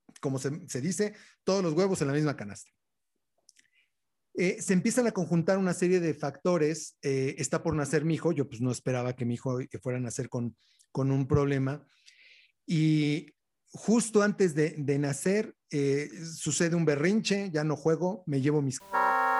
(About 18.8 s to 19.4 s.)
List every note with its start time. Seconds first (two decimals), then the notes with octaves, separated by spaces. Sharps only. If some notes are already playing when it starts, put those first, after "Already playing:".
Already playing: G3
18.93 C4 A#4 C#5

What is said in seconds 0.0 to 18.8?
como se, dice, todos los huevos en la misma canasta. Eh, se empiezan a conjuntar una serie de factores. Eh, está por nacer mi hijo. Yo pues no esperaba que mi hijo fuera a nacer con, con un problema. Y justo antes de, de nacer, eh, sucede un berrinche, ya no juego, me llevo mis